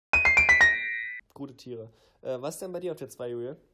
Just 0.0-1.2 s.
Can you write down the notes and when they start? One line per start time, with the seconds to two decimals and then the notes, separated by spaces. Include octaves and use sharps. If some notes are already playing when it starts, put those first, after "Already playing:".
0.13 D#7
0.25 C7
0.37 D7
0.49 B6
0.61 A#6